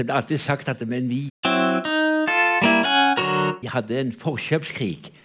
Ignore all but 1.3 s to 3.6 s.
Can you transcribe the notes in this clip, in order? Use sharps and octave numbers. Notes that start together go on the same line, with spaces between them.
F#3 C4 E4
D#4
F4 A4
G3 A#3 E4
C#4 F#5 G#5
D3 F#3 F#4 A#4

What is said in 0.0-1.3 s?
det ble alltid sagt at vi